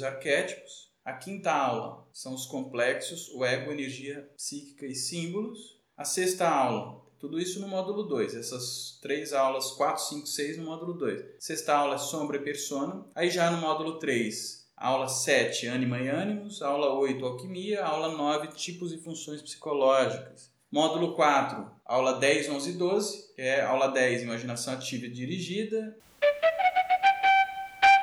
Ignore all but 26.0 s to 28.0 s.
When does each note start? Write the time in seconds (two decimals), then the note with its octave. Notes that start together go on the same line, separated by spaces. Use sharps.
26.22 D5
26.43 E5
26.59 G5
26.63 F#5
26.75 F#5
26.90 F#5
27.03 G5
27.23 G5
27.83 G5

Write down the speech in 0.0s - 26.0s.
arquétipos. A quinta aula são os complexos, o ego, energia psíquica e símbolos. A sexta aula, tudo isso no módulo 2. Essas três aulas, 4, 5, 6 no módulo 2. Sexta aula é sombra e persona. Aí já no módulo 3, Aula 7, Ânima e Ânimos. Aula 8, Alquimia. Aula 9, Tipos e Funções Psicológicas. Módulo 4, aula 10, 11 e 12, que é aula 10, Imaginação Ativa e Dirigida.